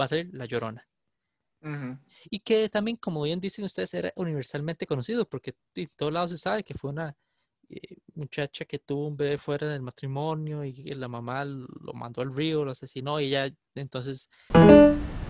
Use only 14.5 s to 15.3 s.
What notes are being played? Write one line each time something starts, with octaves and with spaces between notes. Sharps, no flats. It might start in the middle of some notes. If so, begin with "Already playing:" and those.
E3
G#3
D4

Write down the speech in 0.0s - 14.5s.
Va a salir La Llorona. Y que también, como bien dicen ustedes, era universalmente conocido, porque en todos lados se sabe que fue una eh, muchacha que tuvo un bebé fuera del matrimonio y que la mamá lo mandó al río, lo asesinó y ella entonces